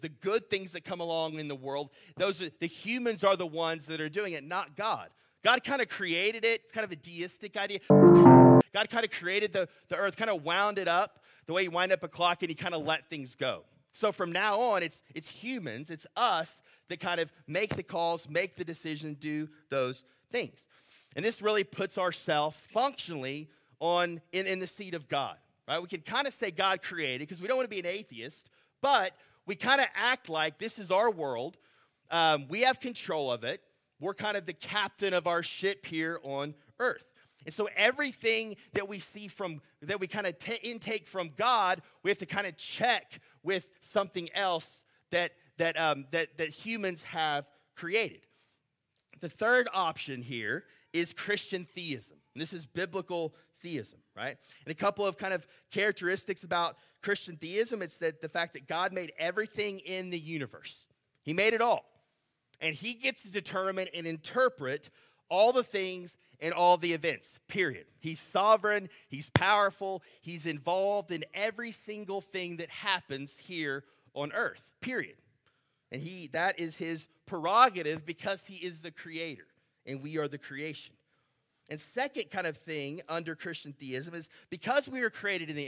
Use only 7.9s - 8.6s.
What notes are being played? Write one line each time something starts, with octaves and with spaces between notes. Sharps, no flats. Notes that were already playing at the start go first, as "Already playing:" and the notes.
Already playing: G1
F3
C3